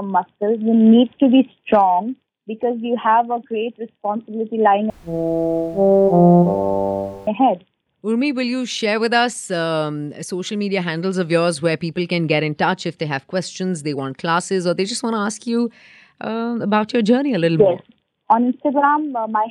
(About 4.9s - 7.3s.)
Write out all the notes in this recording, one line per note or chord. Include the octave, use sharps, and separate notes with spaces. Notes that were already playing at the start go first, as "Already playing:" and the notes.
E3
G3
F3
G2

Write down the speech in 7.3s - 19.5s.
ahead Urmi, will you share with us um, social media handles of yours where people can get in touch if they have questions, they want classes, or they just want to ask you uh, about your journey a little more? Yes. On Instagram, uh, my